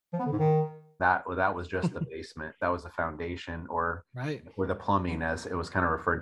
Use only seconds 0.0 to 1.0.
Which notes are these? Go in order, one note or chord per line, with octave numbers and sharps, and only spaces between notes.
F3
B3
D3
G#2
D#3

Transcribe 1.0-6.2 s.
That that was just the basement. That was the foundation, or right, or the plumbing, as it was kind of referred